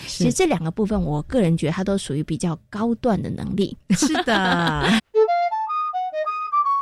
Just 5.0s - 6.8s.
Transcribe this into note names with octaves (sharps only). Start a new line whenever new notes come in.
A4
F5
A5
D#6
F#5
D#5
D#6
D6
C#6